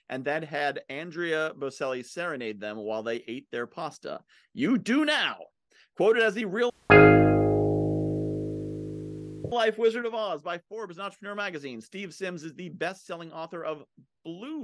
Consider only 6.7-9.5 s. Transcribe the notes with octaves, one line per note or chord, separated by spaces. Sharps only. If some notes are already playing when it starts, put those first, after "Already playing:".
G#1 G#4 F5 G#5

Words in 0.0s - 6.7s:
and then had Andrea Bocelli serenade them while they ate their pasta. You do now. Quoted as the real